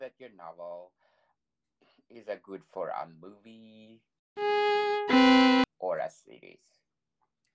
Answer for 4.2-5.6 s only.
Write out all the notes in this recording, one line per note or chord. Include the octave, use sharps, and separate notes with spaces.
G#4
C4 B4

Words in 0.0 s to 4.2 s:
that your novel is a good for a movie